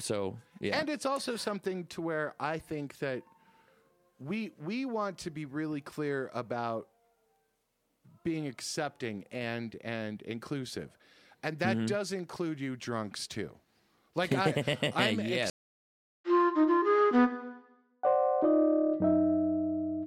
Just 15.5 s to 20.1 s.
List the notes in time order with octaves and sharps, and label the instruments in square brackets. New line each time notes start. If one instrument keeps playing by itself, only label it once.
[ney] F4
D#4
F4
G#4
B3
[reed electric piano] C5 D5 F#5
D#4 F4 D5 D#5
F#2 D#4 E5